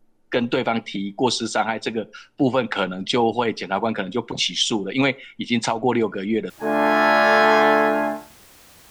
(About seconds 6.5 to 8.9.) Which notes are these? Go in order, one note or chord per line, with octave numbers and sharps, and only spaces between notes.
D3 A3 D4 F4 G#5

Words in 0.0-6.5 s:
跟对方提过失伤害这个部分，可能就会检察官可能就不起诉了，因为已经超过六个月了。